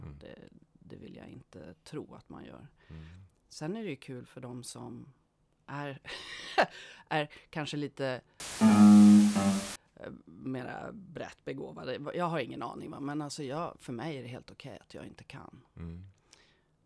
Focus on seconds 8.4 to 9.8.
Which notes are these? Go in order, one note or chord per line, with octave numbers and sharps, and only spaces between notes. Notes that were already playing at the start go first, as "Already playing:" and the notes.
A2
G#2
G2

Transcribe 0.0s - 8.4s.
Mm. Det, det vill jag inte tro att man gör. Sen är det ju kul för de som är, är kanske lite